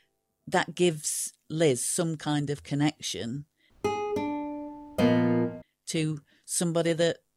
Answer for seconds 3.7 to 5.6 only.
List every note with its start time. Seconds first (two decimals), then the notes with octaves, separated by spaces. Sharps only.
3.84 G#4
4.16 D4
4.98 A#2 F3 A#3 B3 D#5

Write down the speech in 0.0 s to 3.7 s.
that gives Liz some kind of connection